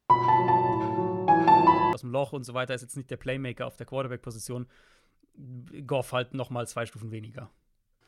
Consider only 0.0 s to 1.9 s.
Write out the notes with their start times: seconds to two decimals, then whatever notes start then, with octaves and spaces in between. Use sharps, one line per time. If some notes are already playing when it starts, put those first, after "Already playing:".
0.10 B2 B5
0.28 A5
0.38 F#3
0.48 A5
0.68 A2
0.98 F#3
1.28 E3 G#5
1.48 A5
1.58 E3
1.67 B5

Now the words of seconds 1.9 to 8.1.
aus dem Loch und so weiter, ist jetzt nicht der Playmaker auf der Quarterback-Position. Goff halt noch mal zwei Stufen weniger.